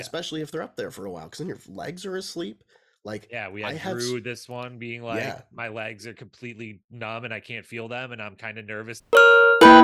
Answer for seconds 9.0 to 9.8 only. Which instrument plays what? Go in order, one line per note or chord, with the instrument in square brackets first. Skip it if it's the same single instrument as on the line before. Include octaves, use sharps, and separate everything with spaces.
[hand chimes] A#4 C#5 F6
[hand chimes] A#3 E4 [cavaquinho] B4 G5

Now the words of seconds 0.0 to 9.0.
especially if they're up there for a while, because then your legs are asleep. Like yeah, we had I Drew this one being like yeah. my legs are completely numb and I can't feel them and I'm kind of nervous